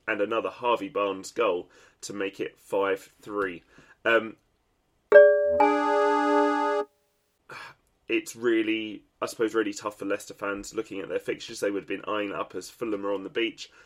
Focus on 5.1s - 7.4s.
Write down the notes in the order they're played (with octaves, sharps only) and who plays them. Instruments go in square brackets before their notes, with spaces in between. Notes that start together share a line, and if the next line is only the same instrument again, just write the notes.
[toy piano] G#4 D5
[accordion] E2
[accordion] D4 G#4 [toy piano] G#5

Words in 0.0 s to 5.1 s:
and another Harvey Barnes goal to make it 5 3. Um,